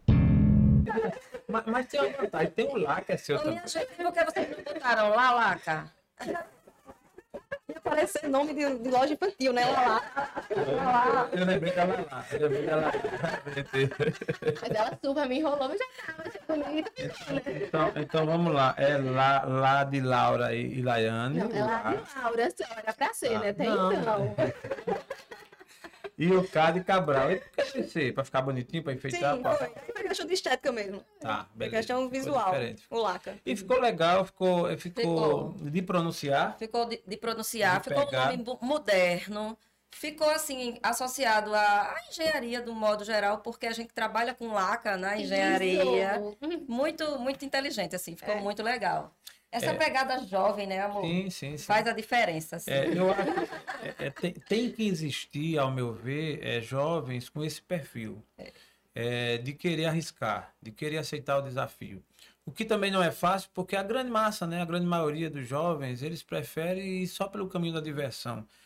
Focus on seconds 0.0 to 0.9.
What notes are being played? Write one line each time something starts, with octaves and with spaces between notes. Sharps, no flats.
E1 C#2 G2 C#3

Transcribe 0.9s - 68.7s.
mas, mas tem uma vantagem, tem um lá que é seu Ô, também. por que vocês não botaram lá, laca? Ia parecer nome de, de loja infantil, né? Lá, lá. Eu lembrei da Lala. Eu lembrei da Lala. Mas ela super me enrolou, mas já tava, achei bonito. Então, então vamos lá. É lá, lá de Laura e, e Laiane. Não, ela lá. é de Laura, você olha pra ser, Ah, né? Tem não. então. E o K de Cabral. E por que esse C? Pra ficar bonitinho, pra enfeitar? Sim, pra- foi. Foi questão de estética mesmo. Tá, Foi beleza. questão Ficou visual. O Laca. E ficou legal, ficou, ficou, de pronunciar. Ficou de, de pronunciar, De ficou pegar. um nome moderno, ficou assim, associado à, à engenharia do modo geral, porque a gente trabalha com laca na engenharia. Isso. Muito, muito inteligente, assim, ficou É. muito legal. Essa É. pegada jovem, né, amor? Sim, sim, sim. Faz a diferença, assim. É, eu acho é, é, tem, tem que existir, ao meu ver, é, jovens com esse perfil é, de querer arriscar, de querer aceitar o desafio. O que também não é fácil, porque a grande massa, né, a grande maioria dos jovens, eles preferem ir só pelo caminho da diversão.